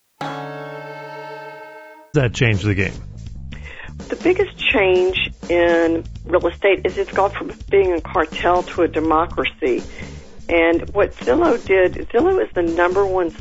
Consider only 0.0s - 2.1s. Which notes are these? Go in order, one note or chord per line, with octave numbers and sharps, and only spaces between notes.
D3 C#4 D#4 A4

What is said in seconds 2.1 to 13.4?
that changed the game? The biggest change in real estate is it's gone from being a cartel to a democracy. And what Zillow did, Zillow is the number one